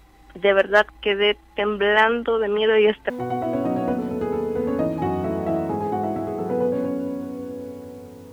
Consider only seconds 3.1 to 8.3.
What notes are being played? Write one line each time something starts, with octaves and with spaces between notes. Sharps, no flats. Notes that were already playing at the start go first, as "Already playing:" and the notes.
Already playing: B3
B2 F#4 F#5
F#4 F#5
B3 E4 E5
C#4 C#5
F#3 D#4 D#5
C#4 C#5
D#2 B3 B4
A4
D#2 A4
G#4
D#2 A4
D#2 B3 B4
C#4 C#5
E3 D#4 D#5
G#5
F#2 F#4 F#5
A3 E4 E5
E3 E4 E5
G#2 G#4 G#5
G#4 G#5
G#2 F#4 F#5
E4 E5
G#2 E4 E5
G#4
F#3 A4
B3 B4
B3 B4
C#4 C#5
C#4 C#5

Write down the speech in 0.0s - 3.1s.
De verdad quedé temblando de miedo y hasta